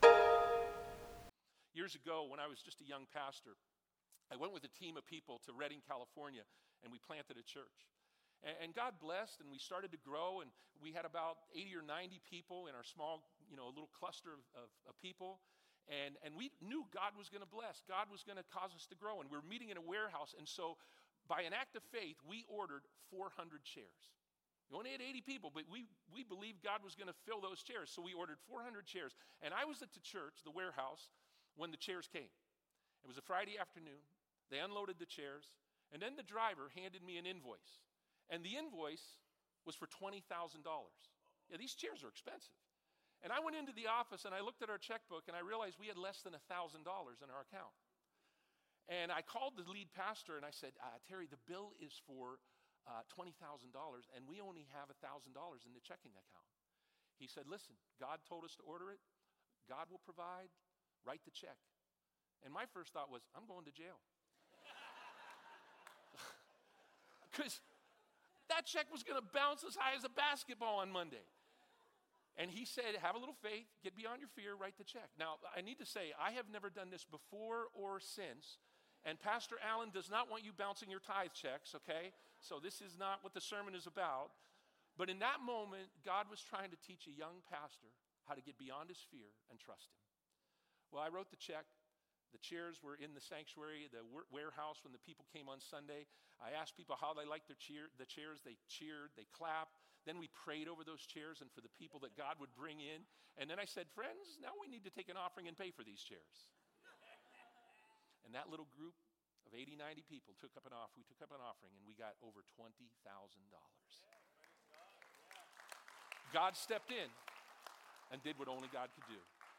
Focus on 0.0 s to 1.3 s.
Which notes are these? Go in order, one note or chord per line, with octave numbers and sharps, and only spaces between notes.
G#4 A#4 D#5 F5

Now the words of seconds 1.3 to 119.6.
Years ago, when I was just a young pastor, I went with a team of people to Redding, California, and we planted a church. And God blessed, and we started to grow, and we had about 80 or 90 people in our small, you know, little cluster of, of, of people. And, and we knew God was going to bless. God was going to cause us to grow. And we were meeting in a warehouse. And so, by an act of faith, we ordered 400 chairs. You only had 80 people, but we, we believed God was going to fill those chairs. So we ordered 400 chairs. And I was at the church, the warehouse, when the chairs came. It was a Friday afternoon. They unloaded the chairs. And then the driver handed me an invoice. And the invoice was for $20,000. Yeah, these chairs are expensive. And I went into the office and I looked at our checkbook and I realized we had less than $1,000 in our account. And I called the lead pastor and I said, uh, Terry, the bill is for uh, $20,000 and we only have $1,000 in the checking account. He said, Listen, God told us to order it, God will provide, write the check. And my first thought was, I'm going to jail. Because that check was going to bounce as high as a basketball on Monday. And he said, Have a little faith, get beyond your fear, write the check. Now, I need to say, I have never done this before or since. And Pastor Allen does not want you bouncing your tithe checks, okay? So this is not what the sermon is about. But in that moment, God was trying to teach a young pastor how to get beyond his fear and trust him. Well, I wrote the check. The chairs were in the sanctuary, the warehouse when the people came on Sunday. I asked people how they liked their cheer, the chairs. They cheered, they clapped. Then we prayed over those chairs and for the people that God would bring in. And then I said, Friends, now we need to take an offering and pay for these chairs. And that little group of 80, 90 people took up an offer. We took up an offering and we got over $20,000. God stepped in and did what only God could do.